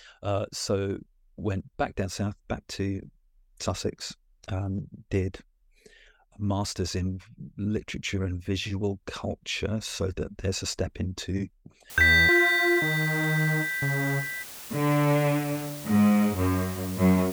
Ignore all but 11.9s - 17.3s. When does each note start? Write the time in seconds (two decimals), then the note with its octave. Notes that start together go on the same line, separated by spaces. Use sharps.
11.98 E2 G6 B6
12.29 F4
12.82 D#3
13.82 C#3
14.73 D3
15.86 G#2
16.37 F#2
17.00 F#2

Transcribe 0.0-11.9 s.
Uh, so went back down south, back to Sussex, um, did master's in literature and visual culture, so that there's a step into